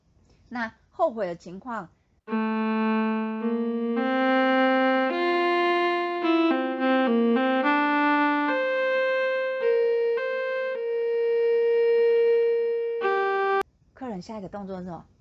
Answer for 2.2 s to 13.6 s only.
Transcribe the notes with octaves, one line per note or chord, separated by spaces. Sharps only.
A3
A#3
C4
F4
E4
C4
C4
A#3
C4
D4
C5
A#4
C5
A#4
G4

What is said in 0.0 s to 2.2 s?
那后悔的情况，